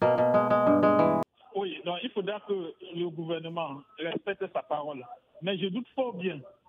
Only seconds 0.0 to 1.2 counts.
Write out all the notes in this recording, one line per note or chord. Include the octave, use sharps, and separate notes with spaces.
B2 A#3
B2
G#3
G#3
G2
G#3
E3